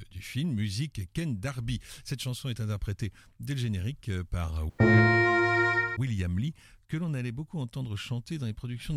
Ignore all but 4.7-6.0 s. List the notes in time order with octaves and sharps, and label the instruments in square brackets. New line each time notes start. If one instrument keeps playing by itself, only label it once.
[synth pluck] A2 [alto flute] F4 [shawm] A#4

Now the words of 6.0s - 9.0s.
William Lee, que l'on allait beaucoup entendre chanter dans les productions